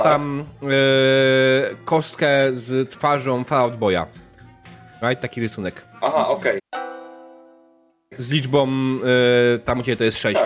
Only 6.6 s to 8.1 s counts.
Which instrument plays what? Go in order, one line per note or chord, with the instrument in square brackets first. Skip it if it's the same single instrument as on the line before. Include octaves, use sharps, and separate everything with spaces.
[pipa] E3 C4 F#5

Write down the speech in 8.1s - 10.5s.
Okay. Z liczbą, y, tam u ciebie to jest 6 tak.